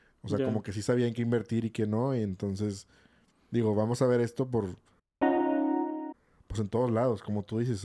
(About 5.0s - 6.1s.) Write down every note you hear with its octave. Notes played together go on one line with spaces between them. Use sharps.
C#4 D#4 F4 F#5 A#5